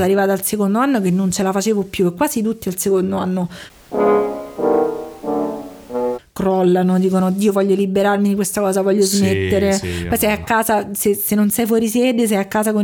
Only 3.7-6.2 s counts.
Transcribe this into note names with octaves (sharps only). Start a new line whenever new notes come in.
C#3 F3 G#3 B3 D4
D#3 G3 B3 E4 A4
F#2 D3 F#3 A3 D4
B2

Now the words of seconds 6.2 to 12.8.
crollano, dicono Dio voglio liberarmi di questa cosa, voglio Sì, smettere. sì, Poi sei a casa, se, se non sei fuori sede, sei a casa con